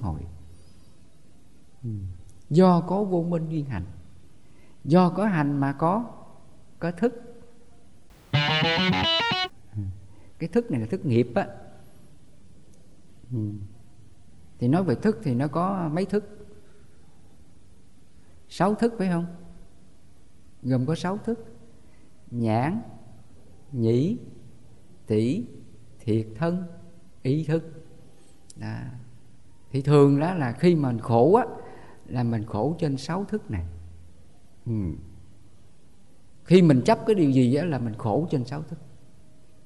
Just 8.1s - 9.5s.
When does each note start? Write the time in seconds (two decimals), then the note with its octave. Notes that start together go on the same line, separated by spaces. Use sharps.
8.35 D3
8.49 D#3
8.64 E3
8.78 F#3
8.92 F#2
9.03 E4
9.20 A#4
9.32 F#4